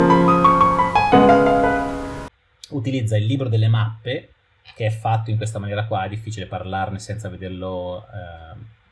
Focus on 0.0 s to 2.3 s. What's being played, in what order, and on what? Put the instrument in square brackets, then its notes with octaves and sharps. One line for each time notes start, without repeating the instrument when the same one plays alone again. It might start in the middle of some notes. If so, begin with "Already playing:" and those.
Already playing: [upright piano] C#3 F3 A#3
B5
D#6
C#6
C#6
B5
G#5
C#3 G#3 B3 F#5
F5
F5
B4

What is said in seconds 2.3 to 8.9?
Utilizza il libro delle mappe, che è fatto in questa maniera qua, è difficile parlarne senza vederlo eh,